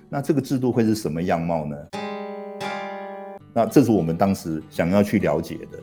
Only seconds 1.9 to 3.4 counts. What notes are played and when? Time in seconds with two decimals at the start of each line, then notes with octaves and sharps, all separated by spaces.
1.93 G3 G#3
2.60 G3 G#3 F4 G#4 D5 F5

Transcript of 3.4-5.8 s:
那这是我们当时想要去了解的。